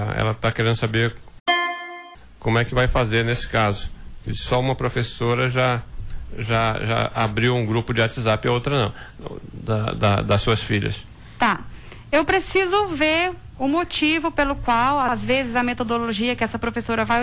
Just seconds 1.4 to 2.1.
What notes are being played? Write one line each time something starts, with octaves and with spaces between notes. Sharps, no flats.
F4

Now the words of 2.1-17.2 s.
como é que vai fazer nesse caso. E só uma professora já, já, já abriu um grupo de WhatsApp e a outra não, da, da, das suas filhas. Tá. Eu preciso ver o motivo pelo qual, às vezes, a metodologia que essa professora vai